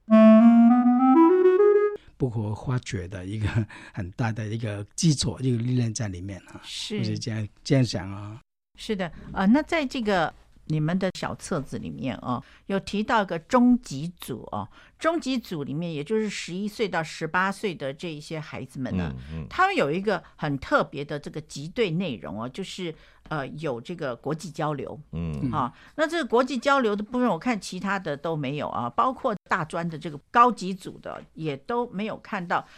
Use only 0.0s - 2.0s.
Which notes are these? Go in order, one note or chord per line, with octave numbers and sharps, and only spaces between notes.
A3
A#3
B3
B3
C4
E4
F#4
F#4
G#4
G#4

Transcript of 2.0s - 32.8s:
不可或缺的一个很大的一个基础、一个力量在里面啊。是，是这样这样想啊。是的，啊，那在这个。你们的小册子里面啊，有提到一个中级组哦，中级组里面也就是十一岁到十八岁的这一些孩子们呢，嗯嗯、他们有一个很特别的这个集队内容哦，就是。呃，有这个国际交流，嗯，好、啊，那这个国际交流的部分，我看其他的都没有啊，包括大专的这个高级组的也都没有看到。